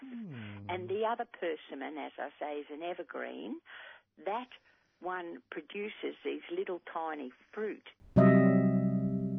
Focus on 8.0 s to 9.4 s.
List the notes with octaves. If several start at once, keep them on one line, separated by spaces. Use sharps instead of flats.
C3 F#3 G3 D#5 E5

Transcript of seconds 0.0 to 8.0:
And the other persimmon, as I say, is an evergreen. That one produces these little tiny fruit.